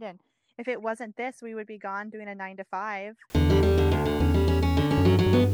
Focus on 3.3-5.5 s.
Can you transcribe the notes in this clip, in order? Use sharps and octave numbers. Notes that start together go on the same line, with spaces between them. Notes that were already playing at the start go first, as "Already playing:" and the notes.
E2 D3
G3
G3
D3
D2
D3
E2 C#4
G3
C#4
C#4
D3
C#4
F#2
G2 F#3
F#3
G2
B3